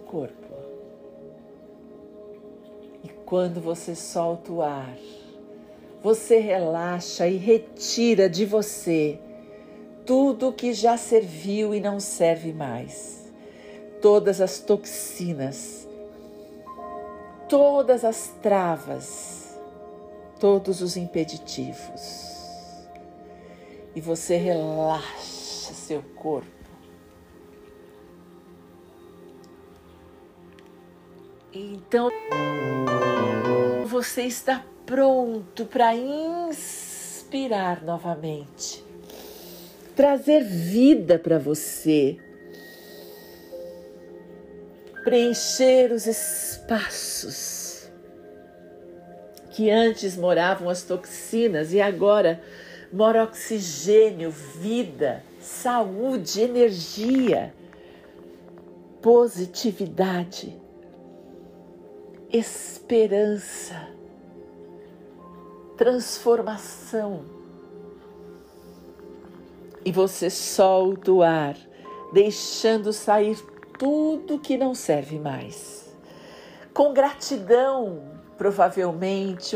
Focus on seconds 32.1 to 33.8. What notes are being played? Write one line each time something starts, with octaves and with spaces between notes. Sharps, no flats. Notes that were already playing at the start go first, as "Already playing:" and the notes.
Already playing: A4
D3 C5
C3
B2 D5
C5
A2 B4
B2 B4